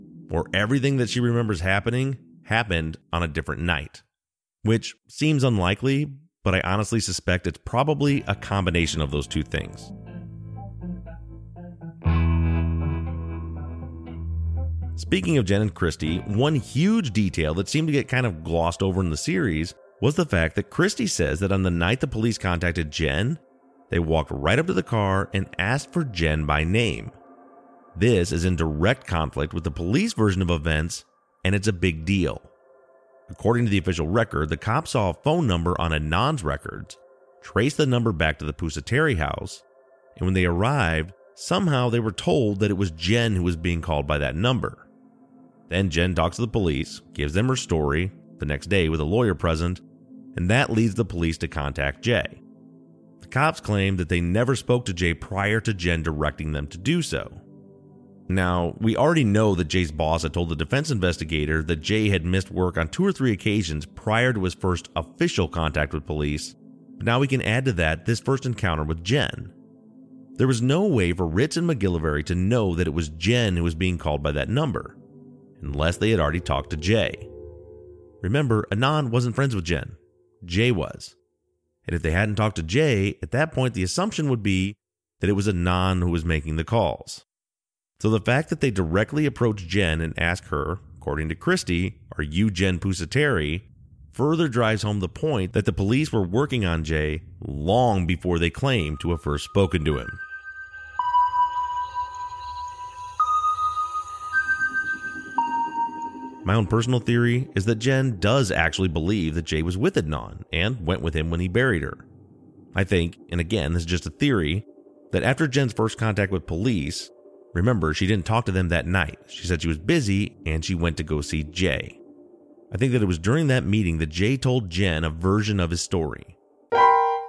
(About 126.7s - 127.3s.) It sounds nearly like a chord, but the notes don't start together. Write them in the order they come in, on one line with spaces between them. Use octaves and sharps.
A#4 G5 B5 C6